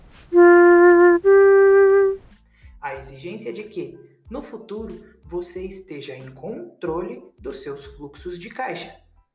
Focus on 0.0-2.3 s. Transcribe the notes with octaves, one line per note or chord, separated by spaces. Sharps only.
F4
G4